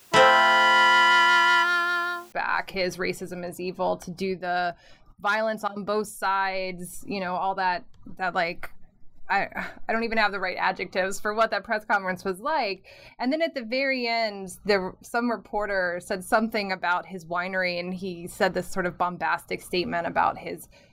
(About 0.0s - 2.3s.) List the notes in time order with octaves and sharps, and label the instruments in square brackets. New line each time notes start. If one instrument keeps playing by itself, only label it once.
[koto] A3 C4 [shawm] F4 [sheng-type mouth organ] B5